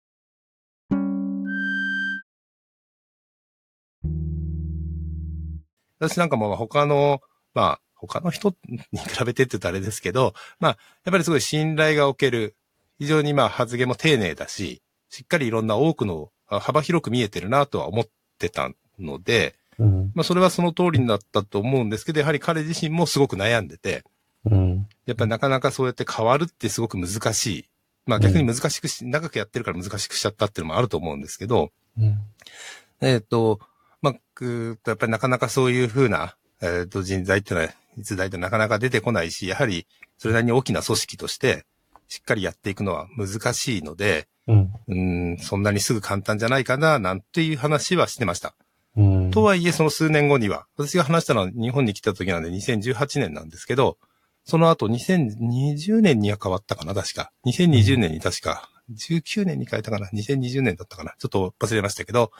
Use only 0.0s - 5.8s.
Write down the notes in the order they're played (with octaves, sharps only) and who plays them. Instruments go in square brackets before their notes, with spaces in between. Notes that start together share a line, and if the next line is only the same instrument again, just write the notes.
[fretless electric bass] G3 C#4
[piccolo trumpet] G6
[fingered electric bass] D#2 D#3 F3